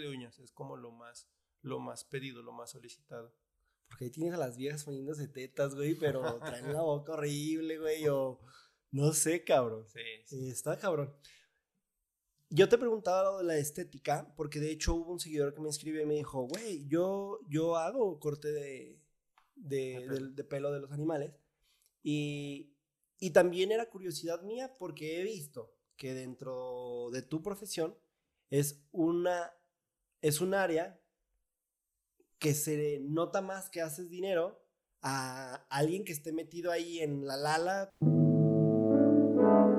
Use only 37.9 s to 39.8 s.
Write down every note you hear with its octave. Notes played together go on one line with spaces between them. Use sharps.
A2 D#3 B3
C#4 D4
G#3 A3 B3